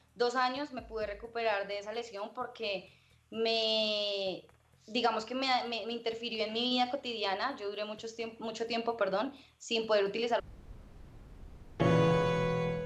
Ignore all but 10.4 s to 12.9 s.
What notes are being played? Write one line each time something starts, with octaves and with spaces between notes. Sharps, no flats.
E1 A#2 C#3 E3 B4 C#5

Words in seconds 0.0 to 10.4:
dos años me pude recuperar de esa lesión porque me, digamos que me, interfirió en mi vida cotidiana, yo duré mucho tiempo, mucho tiempo perdón, sin poder utilizar